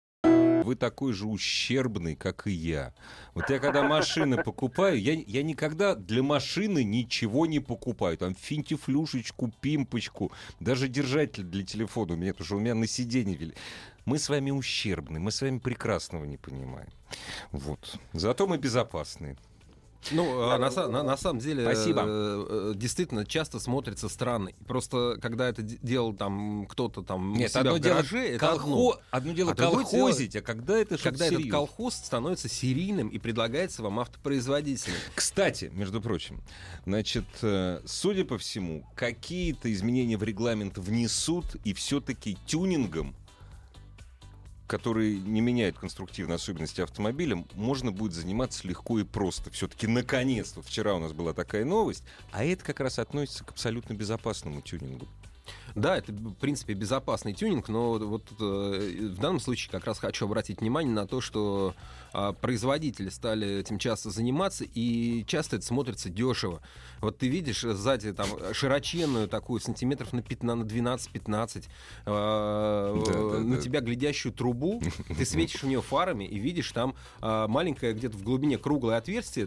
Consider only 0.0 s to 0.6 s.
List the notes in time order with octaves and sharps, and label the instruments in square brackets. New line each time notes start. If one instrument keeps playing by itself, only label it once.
[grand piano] B2 E4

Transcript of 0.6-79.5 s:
Вы такой же ущербный, как и я. Вот я когда машины покупаю, я, я никогда для машины ничего не покупаю. Там финтифлюшечку, пимпочку, даже держатель для телефона у меня, потому что у меня на сиденье вели. Мы с вами ущербны, мы с вами прекрасного не понимаем. Вот. Зато мы безопасные. Ну, а на, на- на самом деле, Спасибо. э, э, действительно, часто смотрится странно. Просто, когда это делал там кто-то там Нет, одно дело, гараже, это колхо- одно. одно дело А колхозить, а когда это что-то Когда этот серьезное. колхоз становится серийным и предлагается вам автопроизводителем. Кстати, между прочим, значит, э, судя по всему, какие-то изменения в регламент внесут, и все-таки тюнингом, который не меняет конструктивные особенности автомобиля, можно будет заниматься легко и просто. Все-таки наконец-то, вчера у нас была такая новость, а это как раз относится к абсолютно безопасному тюнингу. Да, это, в принципе, безопасный тюнинг, но вот э, в данном случае как раз хочу обратить внимание на то, что а, производители стали этим часто заниматься, и часто это смотрится дешево. Вот ты видишь сзади там широченную такую, сантиметров на 15, на 12-15, э, Да, да, на да. тебя глядящую трубу, ты светишь в нее фарами и видишь там а, маленькое где-то в глубине круглое отверстие,